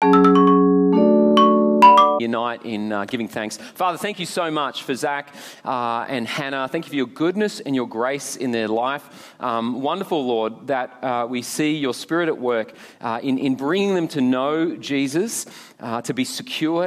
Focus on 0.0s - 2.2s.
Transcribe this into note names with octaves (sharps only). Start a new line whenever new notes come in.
F#3 C#4 G#4 A5
E6
E6
C#6
C#6
A3 D4 F#4 A4 D5
C#6
D4 A4 D5 F#5 B5
D6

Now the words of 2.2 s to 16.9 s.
unite in uh, giving thanks. Father, thank you so much for Zach and Hannah. Thank you for your goodness and your grace in their life. Um, wonderful, Lord, that uh, we see your spirit at work uh, in, in bringing them to know Jesus, uh, to be secure